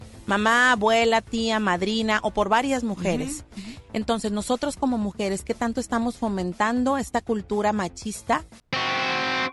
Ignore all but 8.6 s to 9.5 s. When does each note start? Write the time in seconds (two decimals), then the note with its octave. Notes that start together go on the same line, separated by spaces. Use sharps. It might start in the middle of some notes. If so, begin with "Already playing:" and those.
8.73 C4 F#4